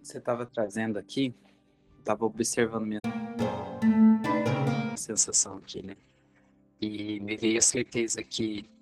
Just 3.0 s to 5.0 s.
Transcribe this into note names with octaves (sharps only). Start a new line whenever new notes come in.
A#3
F#2 G#4 C5
A3
D4 D#4 B4
C#3 C4 A#4
A#3